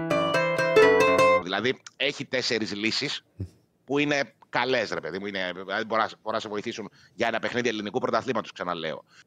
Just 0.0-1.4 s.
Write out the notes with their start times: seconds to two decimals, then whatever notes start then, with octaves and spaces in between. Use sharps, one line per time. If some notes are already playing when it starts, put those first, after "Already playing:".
Already playing: E3
0.10 F#2 D5
0.34 E3 C5
0.58 E3 C5
0.76 A4
0.82 F#2 B4
1.00 C5
1.07 F#2
1.18 C5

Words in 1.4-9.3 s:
Δηλαδή έχει τέσσερις λύσεις που είναι καλές, ρε παιδί μου. Είναι, δηλαδή μπορεί, να, μπορεί να σε βοηθήσουν για ένα παιχνίδι ελληνικού πρωταθλήματος, ξαναλέω.